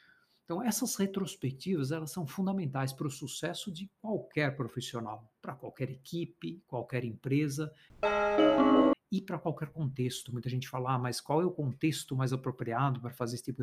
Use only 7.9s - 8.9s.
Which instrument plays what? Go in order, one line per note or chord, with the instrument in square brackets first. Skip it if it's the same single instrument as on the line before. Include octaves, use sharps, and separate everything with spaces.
[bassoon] G#3 [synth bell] D#5 A5 F6
[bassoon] C#3 [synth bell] D#4 F#7
[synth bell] C4 C#4
[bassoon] E2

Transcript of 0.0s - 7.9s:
Então, essas retrospectivas elas são fundamentais para o sucesso de qualquer profissional, para qualquer equipe, qualquer empresa